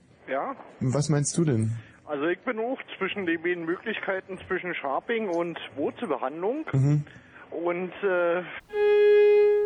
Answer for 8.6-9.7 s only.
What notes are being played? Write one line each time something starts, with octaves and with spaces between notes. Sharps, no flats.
G#4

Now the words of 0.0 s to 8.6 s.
Ja, was meinst du denn? also ich bin auch zwischen den beiden Möglichkeiten zwischen Sharping und Wurzelbehandlung. Mhm. Und äh,